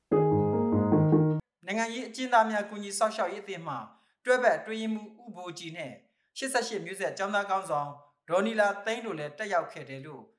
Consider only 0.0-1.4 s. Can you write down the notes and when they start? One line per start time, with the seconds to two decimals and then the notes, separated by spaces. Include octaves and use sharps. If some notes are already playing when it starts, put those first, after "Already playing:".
0.11 D#3 G#4
0.31 G#2
0.52 A#3
0.72 G#2
0.92 D#3
1.12 D#3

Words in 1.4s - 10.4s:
နိုင်ငံရေးအကျဉ်းသားများကူညီဆောက်ရှောက်ရေးအသင်းမှတွဲဘက်အတွင်းမှုဥဘိုကြီးနဲ့ 88မျိုးဆက်ចောင်းသားကောင်းဆောင် ဒေါ်နီလာသိန်းတို့လည်းတက်ရောက်ခဲ့တယ်လို့